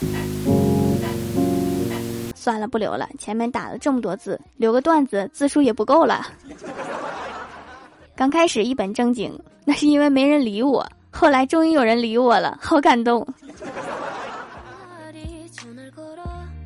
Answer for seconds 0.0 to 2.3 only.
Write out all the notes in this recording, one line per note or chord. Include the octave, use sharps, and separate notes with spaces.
G#1
F#2 C#3 G#3 C#4
A#2
F#3 C#4 F4
A#2